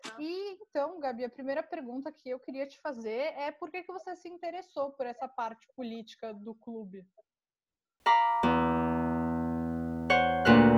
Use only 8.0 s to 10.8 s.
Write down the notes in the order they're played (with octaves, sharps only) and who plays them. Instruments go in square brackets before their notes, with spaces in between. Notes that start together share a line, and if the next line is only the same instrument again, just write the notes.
[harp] F5 A#5 B5 D6
E2
C5 C#5 F#5
D2 A#2 B4 F5 F#6